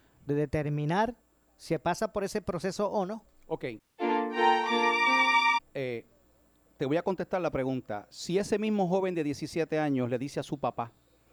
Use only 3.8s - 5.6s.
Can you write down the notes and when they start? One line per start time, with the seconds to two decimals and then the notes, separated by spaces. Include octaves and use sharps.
4.00 A#3 D4 F4 A4
4.35 A#3 F4 A4 G5 A#5
4.70 A#3 D4 F4 A4 A#5 D6
5.06 C4 G4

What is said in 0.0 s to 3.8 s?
de determinar si pasa por ese proceso o no. Ok,